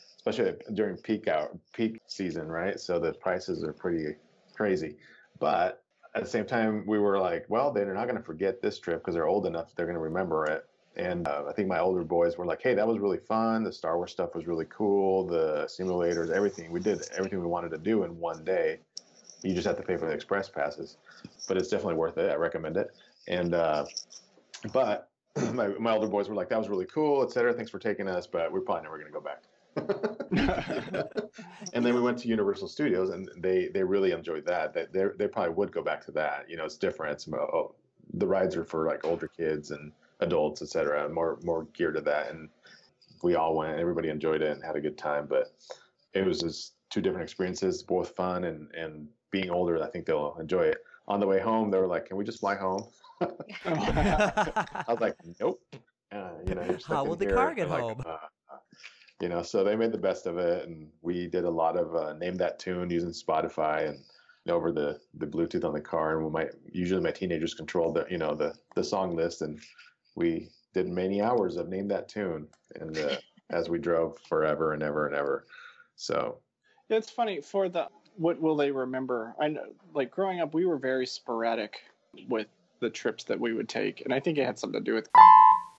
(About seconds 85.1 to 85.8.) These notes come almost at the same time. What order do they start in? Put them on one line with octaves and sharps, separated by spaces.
B5 A5 C6